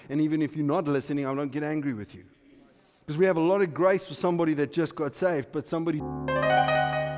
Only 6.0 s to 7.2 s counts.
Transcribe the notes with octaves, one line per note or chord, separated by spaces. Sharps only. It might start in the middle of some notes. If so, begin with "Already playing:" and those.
Already playing: D2 C4
C5
D5
D#5
F#5
G5
D#5
F#5
D#5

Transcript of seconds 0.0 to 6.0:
And even if you're not listening, I don't get angry with you. Because we have a lot of grace for somebody that just got saved, but somebody